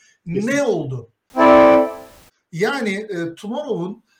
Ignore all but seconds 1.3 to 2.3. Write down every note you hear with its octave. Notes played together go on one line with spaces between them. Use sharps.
C4 E4 A4 D5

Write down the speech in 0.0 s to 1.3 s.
Kesinlikle. Ne oldu?